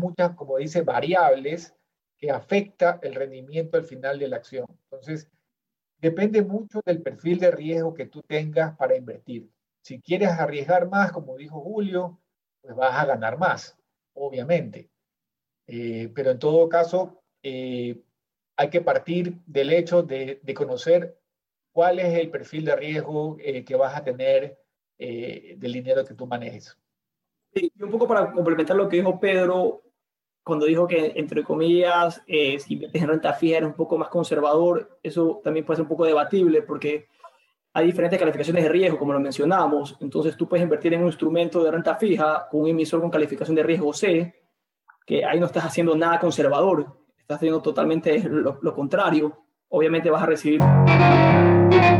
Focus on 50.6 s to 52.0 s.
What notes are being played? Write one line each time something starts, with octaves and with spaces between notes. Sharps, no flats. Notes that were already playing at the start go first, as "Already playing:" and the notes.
Already playing: F#2 C#3
E4
F4
E4
G#2 F3
F#4
F4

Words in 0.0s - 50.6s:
muchas, como dice, variables que afecta el rendimiento al final de la acción. Entonces, depende mucho del perfil de riesgo que tú tengas para invertir. Si quieres arriesgar más, como dijo Julio, pues vas a ganar más, obviamente. Eh, pero en todo caso, eh, hay que partir del hecho de, conocer cuál es el perfil de riesgo eh, que vas a tener del dinero que tú manejes. y un poco para complementar lo que dijo Pedro, cuando dijo que, entre comillas, eh, si inviertes en renta fija era un poco más conservador, eso también puede ser un poco debatible porque hay diferentes calificaciones de riesgo, como lo mencionamos. Entonces, tú puedes invertir en un instrumento de renta fija con un emisor con calificación de riesgo C, que ahí no estás haciendo nada conservador, estás haciendo totalmente lo, lo contrario. Obviamente vas a recibir